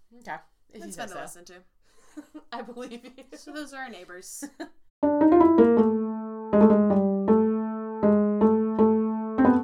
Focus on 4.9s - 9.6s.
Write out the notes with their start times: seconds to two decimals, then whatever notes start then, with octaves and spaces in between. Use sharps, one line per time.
5.03 D4
5.21 D#4
5.32 F4
5.40 E4
5.58 A#3
5.77 A3
6.53 G#3
6.61 A3
6.70 G#3
6.90 G3
7.28 A3
8.03 G#3
8.41 A3
8.79 A3
9.38 C4
9.45 B3